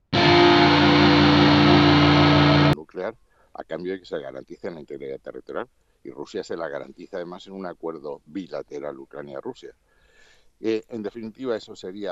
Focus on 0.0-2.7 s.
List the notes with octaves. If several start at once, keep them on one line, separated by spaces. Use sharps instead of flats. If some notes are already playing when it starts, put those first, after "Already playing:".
D3 F4